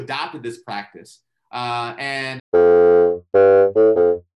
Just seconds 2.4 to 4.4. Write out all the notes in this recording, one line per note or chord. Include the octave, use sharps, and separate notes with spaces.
F2
G2
A2
F2